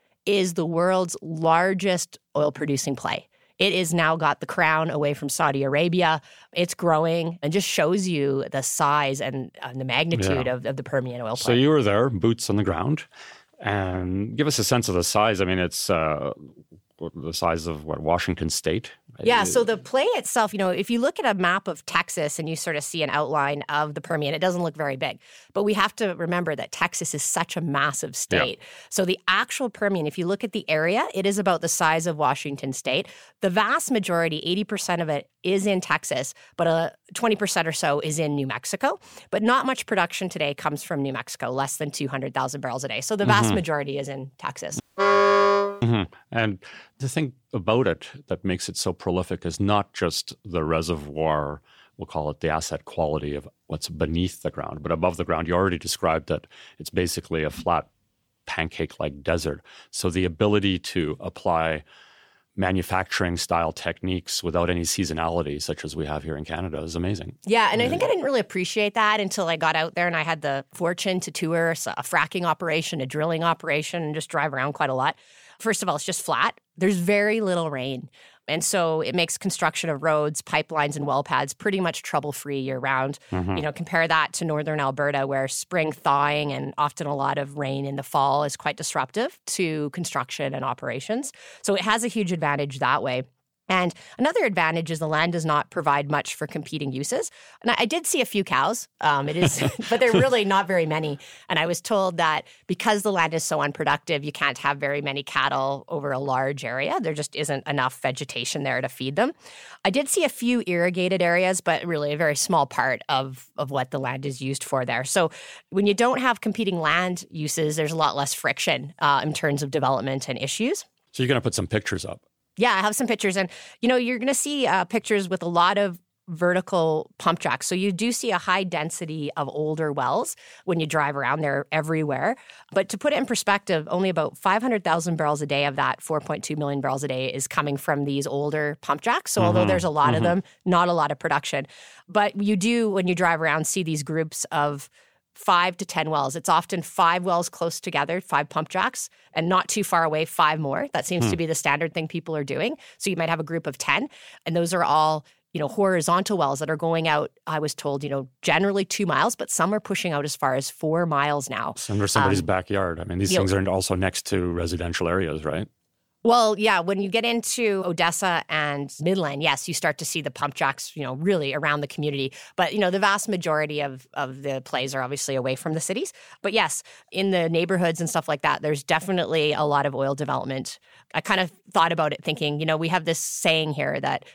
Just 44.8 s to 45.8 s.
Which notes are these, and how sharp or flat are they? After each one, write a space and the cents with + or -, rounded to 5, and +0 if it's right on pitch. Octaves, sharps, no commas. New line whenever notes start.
G3 +45 C#5 +0